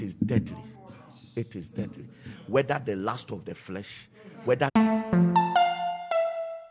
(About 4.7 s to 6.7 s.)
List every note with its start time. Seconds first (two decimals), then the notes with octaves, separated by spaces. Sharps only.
4.75 A3
5.13 F3
5.36 A5
5.56 F5
6.11 E5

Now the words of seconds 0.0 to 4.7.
is deadly. It is deadly. Whether the lust of the flesh, whether